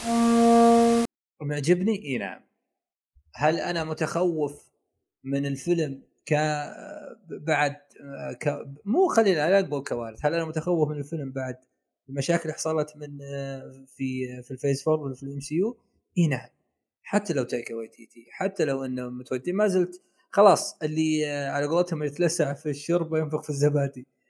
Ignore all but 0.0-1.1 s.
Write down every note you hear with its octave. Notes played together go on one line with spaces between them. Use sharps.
A#3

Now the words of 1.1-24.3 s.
معجبني؟ إي نعم. هل أنا متخوف من الفيلم ك بعد ك... مو خلينا لا نقول كوارث. هل أنا متخوف من الفيلم بعد المشاكل اللي حصلت من في في الفيز 4 في الام سي يو؟ إي نعم. حتى لو تايكا وايتيتي حتى لو إنه متودي ما زلت خلاص اللي على قولتهم يتلسع في الشرب وينفخ في الزبادي.